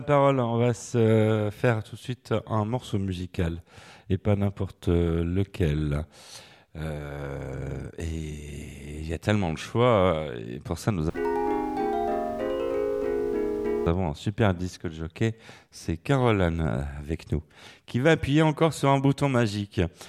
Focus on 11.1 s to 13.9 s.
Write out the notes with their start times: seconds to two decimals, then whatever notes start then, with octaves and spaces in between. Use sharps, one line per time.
11.15 C4 F4 G#4
11.25 A#5
11.36 G#5
11.46 C4 D#4 G4
11.77 A#3 F4 G#4 G5
11.93 F5
12.08 A#3 C#4 G4 D#5
12.39 C#4 F4 G#4 C5
12.50 C5
12.60 A#4
12.70 C#4 G#4 C5
13.02 C4 F4 G#4 A#4
13.33 A#3 D#4 G#4
13.65 A#3 F4 G#4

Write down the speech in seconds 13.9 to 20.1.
avons un super disque de jockey. C'est Caroline euh, avec nous, qui va appuyer encore sur un bouton magique.